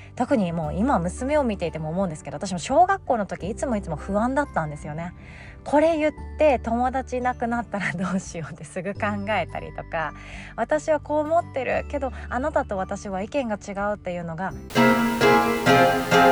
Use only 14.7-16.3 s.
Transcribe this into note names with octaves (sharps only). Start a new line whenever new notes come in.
A#3 E4 G#4 C5
A#3 E4 G#4 C5
F3 C4 F4 G#4
F3 C4 F4 G#4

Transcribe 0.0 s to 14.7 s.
特にもう今娘を見ていても思うんですけど私も小学校の時いつもいつも不安だったんですよね。これ言って友達いなくなったらどうしようってすぐ考えたりとか私はこう思ってるけどあなたと私は意見が違うっていうのが